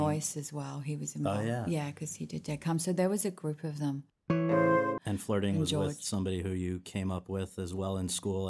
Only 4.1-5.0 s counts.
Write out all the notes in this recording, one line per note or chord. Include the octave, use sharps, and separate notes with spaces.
E3 C#5
A2 C#3 C5